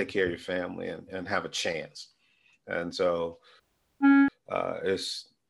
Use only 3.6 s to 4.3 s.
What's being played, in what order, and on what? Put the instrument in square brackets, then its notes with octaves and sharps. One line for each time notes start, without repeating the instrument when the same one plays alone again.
[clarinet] C#4